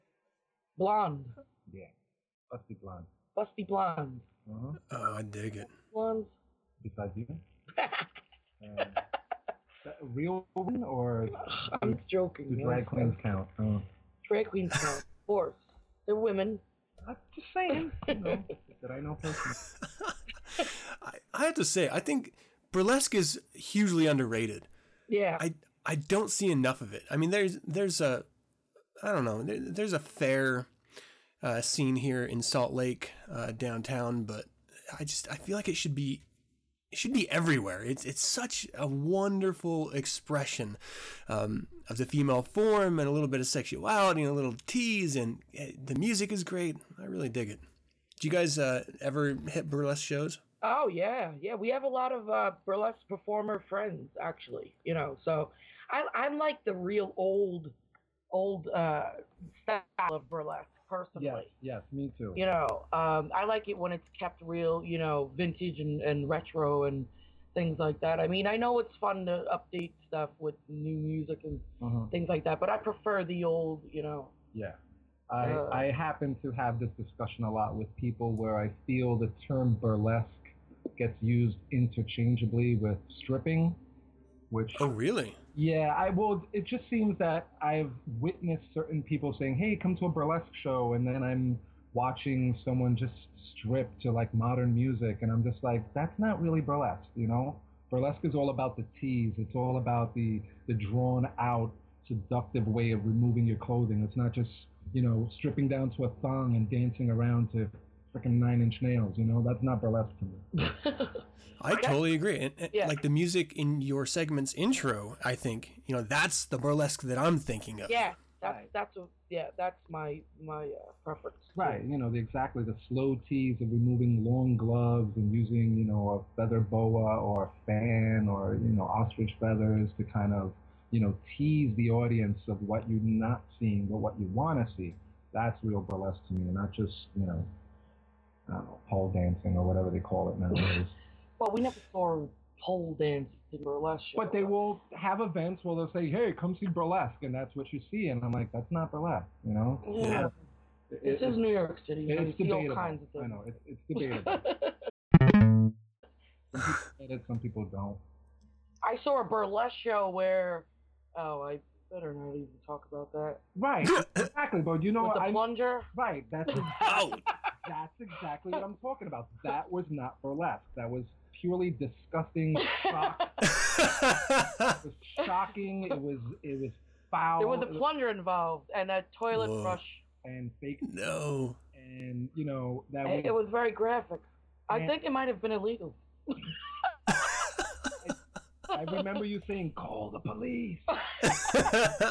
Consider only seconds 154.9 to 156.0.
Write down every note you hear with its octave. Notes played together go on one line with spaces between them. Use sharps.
E3
C3
F3
G#3
A2